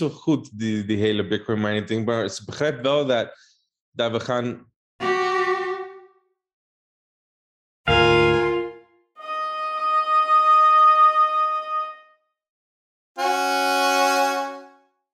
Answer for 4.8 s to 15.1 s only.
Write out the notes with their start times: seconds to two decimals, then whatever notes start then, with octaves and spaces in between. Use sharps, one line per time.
5.00 F#4 G4
7.88 D2 G#2 F4 A#4 F5 G#5
9.20 D#5 D#6
13.18 C#4 F#4 G#5